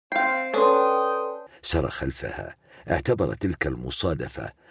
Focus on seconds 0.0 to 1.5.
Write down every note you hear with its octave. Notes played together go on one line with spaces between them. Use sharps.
C4 F5 G5 C7
C#4 D4 A4 B4 G5 C6 D#6